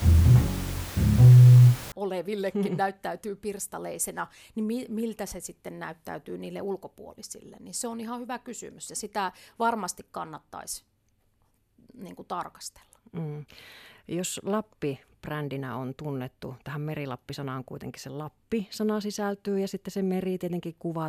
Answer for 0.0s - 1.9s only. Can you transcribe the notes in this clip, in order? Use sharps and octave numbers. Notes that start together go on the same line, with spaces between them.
D1 E2
D2 B2
F#1 C#4
C#2 G#2
B2